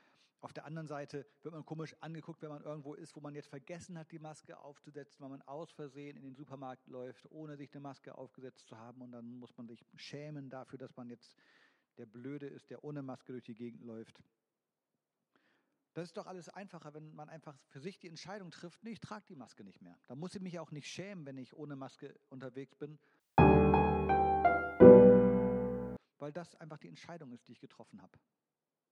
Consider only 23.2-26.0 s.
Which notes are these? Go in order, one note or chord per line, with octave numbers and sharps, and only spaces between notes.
D#2 D3 G3 G#5
G#5
G5
F5
B1 B2 G3 B4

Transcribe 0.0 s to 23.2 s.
Auf der anderen Seite wird man komisch angeguckt, wenn man irgendwo ist, wo man jetzt vergessen hat, die Maske aufzusetzen, weil man aus Versehen in den Supermarkt läuft, ohne sich eine Maske aufgesetzt zu haben. Und dann muss man sich schämen dafür, dass man jetzt der Blöde ist, der ohne Maske durch die Gegend läuft. Das ist doch alles einfacher, wenn man einfach für sich die Entscheidung trifft, nee, ich trage die Maske nicht mehr. Da muss ich mich auch nicht schämen, wenn ich ohne Maske unterwegs bin,